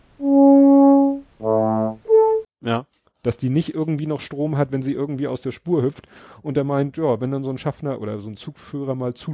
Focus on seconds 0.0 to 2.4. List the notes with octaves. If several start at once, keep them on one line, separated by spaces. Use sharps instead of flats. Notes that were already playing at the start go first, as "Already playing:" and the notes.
C#4
A2
A4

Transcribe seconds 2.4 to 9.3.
ja. Dass die nicht irgendwie noch Strom hat, wenn sie irgendwie aus der Spur hüpft. Und er meint, ja, wenn dann so ein Schaffner oder so ein Zugführer mal zu